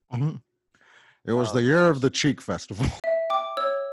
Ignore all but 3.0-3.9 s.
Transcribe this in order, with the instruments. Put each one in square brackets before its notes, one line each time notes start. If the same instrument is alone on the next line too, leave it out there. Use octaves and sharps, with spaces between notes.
[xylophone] E5
G5 D6
C#5 E6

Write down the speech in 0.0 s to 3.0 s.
Mhm. It was Oh, the year of the Cheek Festival.